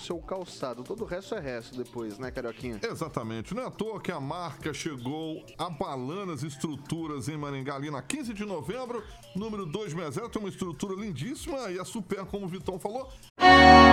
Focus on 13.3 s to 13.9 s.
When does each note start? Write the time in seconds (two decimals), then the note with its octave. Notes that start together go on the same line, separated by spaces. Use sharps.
13.41 D#2 D#3 A#3 C#4 F#4